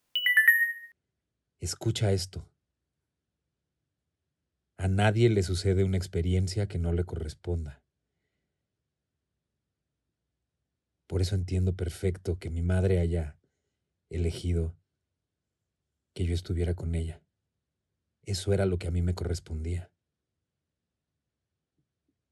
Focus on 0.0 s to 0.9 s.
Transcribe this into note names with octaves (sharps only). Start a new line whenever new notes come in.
F#7
B6
A6
A#6